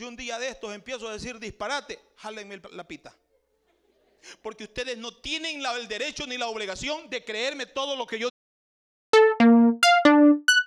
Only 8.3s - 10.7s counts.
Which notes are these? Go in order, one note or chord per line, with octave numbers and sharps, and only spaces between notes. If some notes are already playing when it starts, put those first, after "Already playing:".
A4
A#3
F5
D4
F#6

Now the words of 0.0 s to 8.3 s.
un día de estos empiezo a decir disparate, jálenme la pita. Porque ustedes no tienen el derecho ni la obligación de creerme todo lo que yo